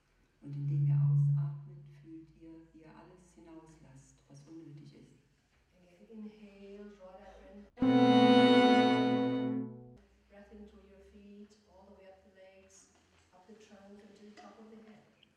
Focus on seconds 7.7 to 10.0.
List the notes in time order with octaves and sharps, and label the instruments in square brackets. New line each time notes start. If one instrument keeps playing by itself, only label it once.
[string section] B2 A3 [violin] B3 F#5 [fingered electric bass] C4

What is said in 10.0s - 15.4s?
breath in through your feet, all the way up the legs, up the trunk, and to the top of the head.